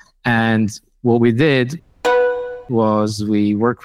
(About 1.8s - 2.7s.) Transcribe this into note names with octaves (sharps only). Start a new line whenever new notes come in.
B4 F#5